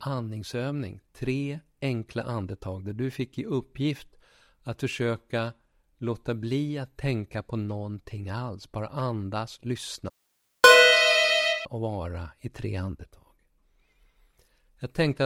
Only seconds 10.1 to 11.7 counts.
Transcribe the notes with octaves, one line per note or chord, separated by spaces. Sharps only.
B4 D#5 E5 C6 F#6